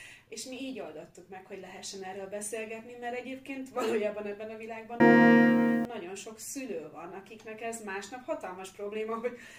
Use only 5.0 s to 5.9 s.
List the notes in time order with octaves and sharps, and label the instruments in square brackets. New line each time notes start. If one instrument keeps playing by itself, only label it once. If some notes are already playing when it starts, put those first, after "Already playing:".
Already playing: [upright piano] D#3 C4 F4 A#4 [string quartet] A#3